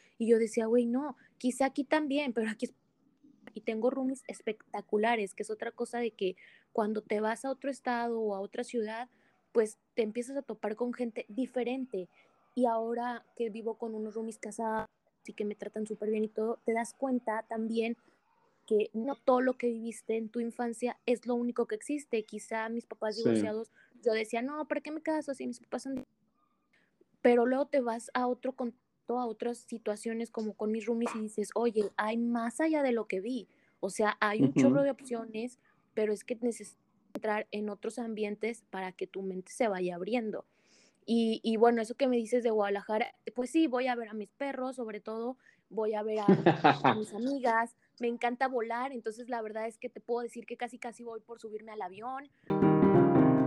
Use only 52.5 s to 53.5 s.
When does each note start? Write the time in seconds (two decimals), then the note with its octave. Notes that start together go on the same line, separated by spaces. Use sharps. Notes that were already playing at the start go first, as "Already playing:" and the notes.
Already playing: D#3 G3
52.62 D#3 G3
52.82 G3
52.94 C#3 F3
53.15 C3 D#3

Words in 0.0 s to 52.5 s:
Y yo decía, güey, no, quizá aquí también, pero aquí es y tengo roomies espectaculares, que es otra cosa de que cuando te vas a otro estado o a otra ciudad, pues te empiezas a topar con gente diferente. Y ahora que vivo con unos roomies casados y que me tratan súper bien y todo, te das cuenta también que no todo lo que viviste en tu infancia es lo único que existe. Quizá mis papás divorciados, yo decía, no, ¿para qué me caso si mis papás son... Pero luego te vas a otro contexto a otras situaciones como con mis roomies y dices, oye, hay más allá de lo que vi. O sea, hay un chorro de opciones, pero es que necesitas entrar en otros ambientes para que tu mente se vaya abriendo. Y, y, bueno, eso que me dices de Guadalajara, pues sí, voy a ver a mis perros, sobre todo, voy a ver a, a, mis amigas, me encanta volar, entonces la verdad es que te puedo decir que casi casi voy por subirme al avión,